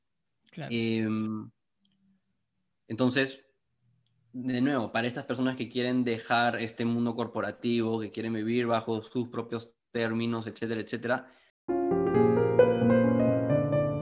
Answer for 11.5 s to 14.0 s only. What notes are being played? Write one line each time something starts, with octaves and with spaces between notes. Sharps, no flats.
C#4 F4
F3 G4
G4
A#2 G#4
A#3 A#4
A#3 B4
A#2
C5
C#4
D#5
A#2
D3 D5
D3 D5